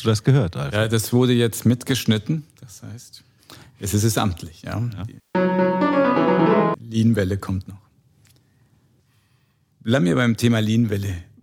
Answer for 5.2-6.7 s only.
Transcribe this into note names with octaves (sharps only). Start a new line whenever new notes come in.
F#3
F#3
D4
C#4
B3
E3
F#3
E3
A3
G#3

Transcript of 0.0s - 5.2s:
du das gehört? Alfred? Ja, das wurde jetzt mitgeschnitten. Das heißt, es ist es amtlich. Ja? ja. Die